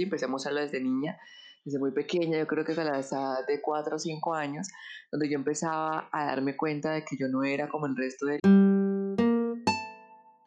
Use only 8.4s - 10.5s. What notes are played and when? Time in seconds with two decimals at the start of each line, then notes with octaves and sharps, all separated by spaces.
8.44 G3
9.18 A#3
9.67 A5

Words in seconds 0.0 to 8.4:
empezamos a hablar desde niña desde muy pequeña, yo creo que a la edad de 4 o 5 años, donde yo empezaba a darme cuenta de que yo no era como el resto de